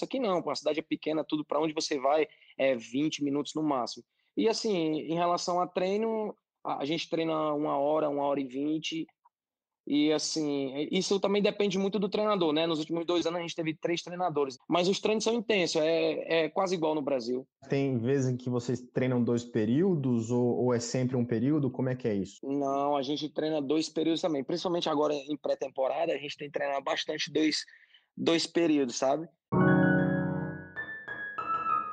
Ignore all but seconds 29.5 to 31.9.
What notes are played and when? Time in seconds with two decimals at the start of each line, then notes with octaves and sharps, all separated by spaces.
29.52 F#1 F#2 D#3 F#3 C#6
29.60 F#6
29.68 G#6
29.83 F#6
29.98 G#6
30.76 A6
31.08 G#6
31.38 E6
31.54 E6
31.69 D#6